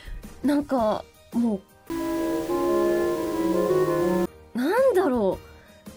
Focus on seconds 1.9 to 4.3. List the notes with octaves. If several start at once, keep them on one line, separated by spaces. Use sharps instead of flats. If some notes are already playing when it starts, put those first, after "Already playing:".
Already playing: C#4 E4
G#3
D#2
D#3
C#4 F4
G#3
D#2
D#3
G#2 E4
F#3 E4
G#2 F4
D#3 F#4
G#2 F4
F#3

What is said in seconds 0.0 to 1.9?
なんかも